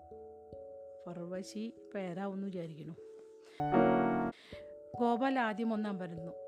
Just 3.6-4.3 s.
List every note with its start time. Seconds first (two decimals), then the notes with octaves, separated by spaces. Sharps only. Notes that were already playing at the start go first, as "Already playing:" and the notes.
Already playing: D3 F#5
3.72 F#3 A#3 C#4 E4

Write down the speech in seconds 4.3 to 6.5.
ഗോപാൽ ആദ്യം ഒന്നാം വരുന്നു